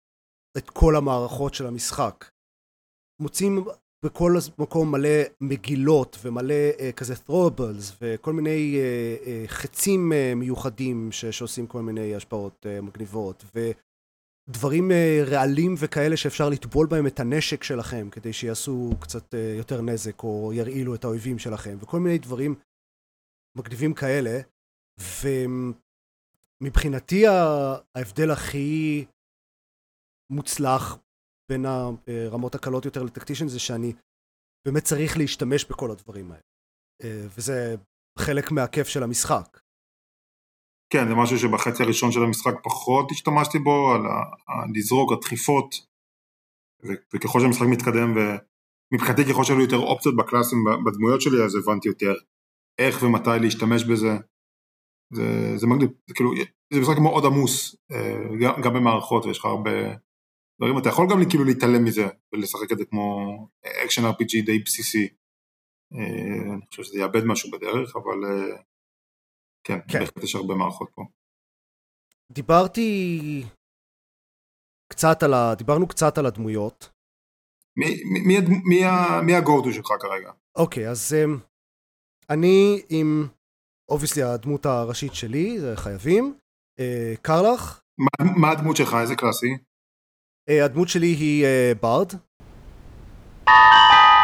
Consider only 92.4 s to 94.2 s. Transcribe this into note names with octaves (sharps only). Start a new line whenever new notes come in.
A5 B5 C#6 D#6 A6 A#6
A#5 C#6 G6 F#7
G#5 D#6 G6 B6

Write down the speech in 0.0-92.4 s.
את כל המערכות של המשחק. מוצאים בכל מקום מלא מגילות ומלא uh, כזה throwables וכל מיני uh, uh, חצים uh, מיוחדים ש- שעושים כל מיני השפעות uh, מגניבות ו... דברים אה, רעלים וכאלה שאפשר לטבול בהם את הנשק שלכם כדי שיעשו קצת אה, יותר נזק או ירעילו את האויבים שלכם וכל מיני דברים מגניבים כאלה. ומבחינתי ההבדל הכי מוצלח בין הרמות הקלות יותר לטקטישן זה שאני באמת צריך להשתמש בכל הדברים האלה. אה, וזה חלק מהכיף של המשחק כן, זה משהו שבחצי הראשון של המשחק פחות השתמשתי בו, על לזרוק, הדחיפות, וככל שהמשחק מתקדם, ומבחינתי ככל שהיו יותר אופציות בקלאסים בדמויות שלי, אז הבנתי יותר איך ומתי להשתמש בזה. זה, זה מגניב, זה כאילו, זה משחק מאוד עמוס, אה, גם, גם במערכות, ויש לך הרבה, דברים, אתה יכול גם כאילו להתעלם מזה ולשחק את זה כמו action RPG די בסיסי. אה, אני חושב שזה יאבד משהו בדרך, אבל אה, כן, כן. בהחלט יש הרבה מערכות פה. דיברתי קצת על ה... דיברנו קצת על הדמויות. מי, מי, מי, מי, ה- מי ה go-to שלך כרגע? אוקיי, אז אמ, אני עם, obviously הדמות הראשית שלי, זה חייבים, אה, Karlach, מה, מה הדמות שלך? איזה class היא? אה, הדמות שלי היא אה, bard,